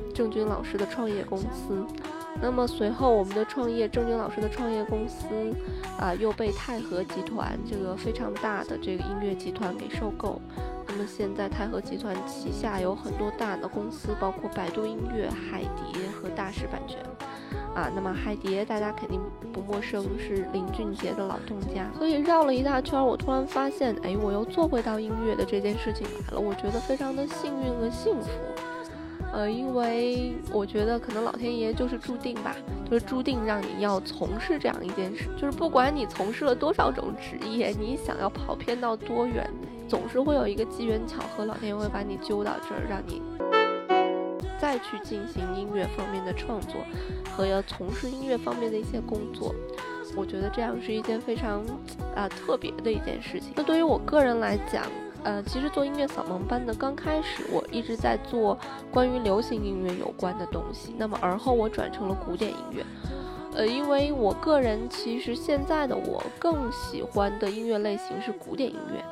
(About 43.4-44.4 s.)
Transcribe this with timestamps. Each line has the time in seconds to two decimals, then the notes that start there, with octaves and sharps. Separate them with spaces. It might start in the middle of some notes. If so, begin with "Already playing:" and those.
Already playing: F#3 C#4 E4 B4
43.52 A4
43.89 F#3 C#4 E4 F#4 B4